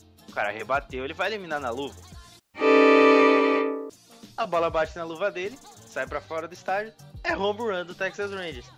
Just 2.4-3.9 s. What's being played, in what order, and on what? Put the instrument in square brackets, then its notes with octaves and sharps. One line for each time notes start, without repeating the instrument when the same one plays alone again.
[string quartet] C#4 D#4 G4 A4 B4 D5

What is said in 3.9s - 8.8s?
A bola bate na luva dele, sai para fora do estádio, é home run do Texas Rangers.